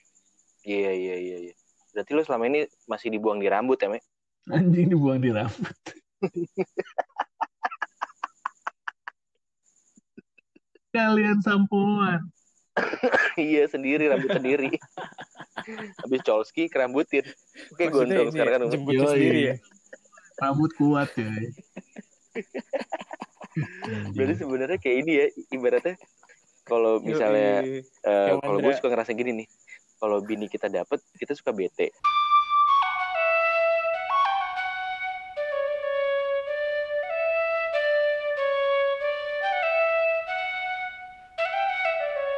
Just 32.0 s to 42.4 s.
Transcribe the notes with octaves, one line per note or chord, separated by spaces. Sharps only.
D6
C#6
F#5
F#5
E5
F#5
C#6
G5
F#5
F#5
D5
C#5
D5
C#5
D5
F#5
E5
D5
C#5
D5
G5
F#5
E5
F#5
E5
F#5
G5
F#5
E5
D5
C#5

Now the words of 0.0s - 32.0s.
Iya iya iya iya. Berarti lo selama ini masih dibuang di rambut ya me anjing dibuang di rambut. Kalian sampoan iya sendiri rambut sendiri. Habis colski kerambutin. Oke gondrong sekarang kan jemput sendiri ya? Rambut kuat ya. Berarti sebenarnya kayak ini ya ibaratnya kalau misalnya eh, Yang kalau gue suka ngerasa gini nih kalau bini kita dapet kita suka bete.